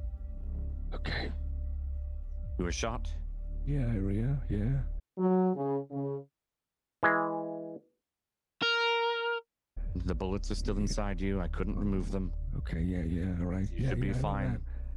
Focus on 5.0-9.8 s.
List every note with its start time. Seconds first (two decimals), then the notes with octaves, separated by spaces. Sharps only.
5.18 F#3
5.56 C#3
5.91 C#3
7.03 E3 G#3
8.62 A#4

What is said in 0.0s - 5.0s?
Okay. You were shot. Yeah, yeah, yeah.